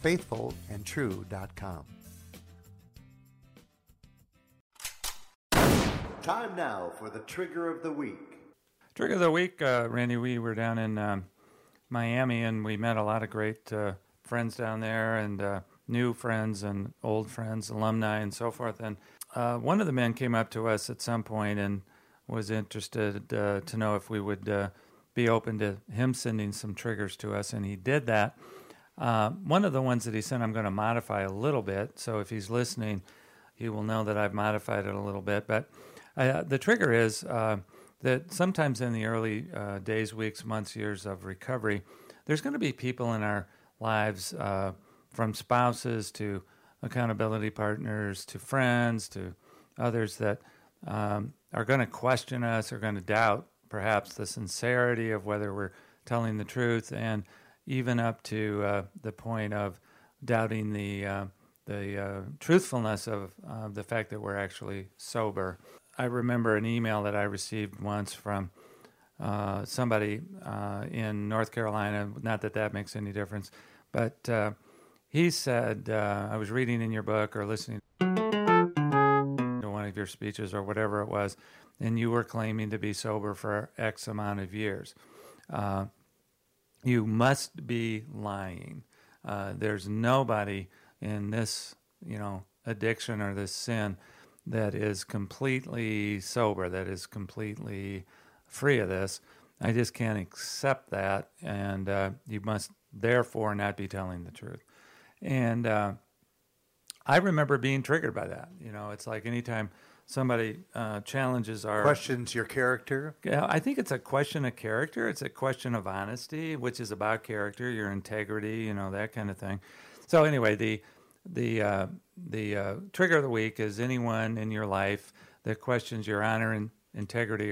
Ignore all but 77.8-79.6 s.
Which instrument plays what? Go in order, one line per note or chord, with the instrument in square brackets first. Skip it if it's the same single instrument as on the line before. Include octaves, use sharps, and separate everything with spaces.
[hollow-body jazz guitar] F#3
A3
G#3
[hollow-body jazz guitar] F3 [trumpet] A4
[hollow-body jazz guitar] D3
[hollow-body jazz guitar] C#3 [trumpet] G#4
[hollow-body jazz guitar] B2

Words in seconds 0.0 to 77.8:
faithfulandtrue.com. Time now for the trigger of the week. Trigger of the week, uh, Randy. We were down in um, Miami and we met a lot of great uh, friends down there and uh, new friends and old friends, alumni, and so forth. And uh, one of the men came up to us at some point and was interested uh, to know if we would uh, be open to him sending some triggers to us, and he did that. One of the ones that he sent, I'm going to modify a little bit. So if he's listening, he will know that I've modified it a little bit. But the trigger is that sometimes in the early uh, days, weeks, months, years of recovery, there's going to be people in our lives, uh, from spouses to accountability partners to friends to others, that um, are going to question us, are going to doubt perhaps the sincerity of whether we're telling the truth, and even up to uh, the point of doubting the uh, the uh, truthfulness of the fact that we're actually sober. I remember an email that I received once from uh, somebody uh, in North Carolina. Not that that makes any difference, but uh, he said, uh, "I was reading in your book or listening